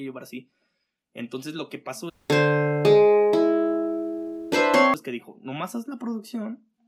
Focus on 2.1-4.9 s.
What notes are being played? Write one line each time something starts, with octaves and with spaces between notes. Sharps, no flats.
D3 C5
G#3
E4
D4 B4 C5 E5
C4 C#5 C6